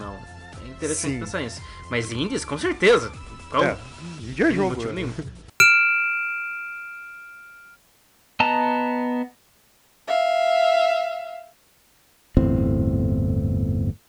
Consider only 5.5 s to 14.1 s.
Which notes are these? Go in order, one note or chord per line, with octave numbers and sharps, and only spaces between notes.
F6 D7 E7
B3 D#5 A5 A#5
E5 F5
G1 E2 A2 C4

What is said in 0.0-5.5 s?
não. É interessante Sim. pensar nisso. Mas indies, com certeza. Qual? É, indie é jogo. É. nenhum.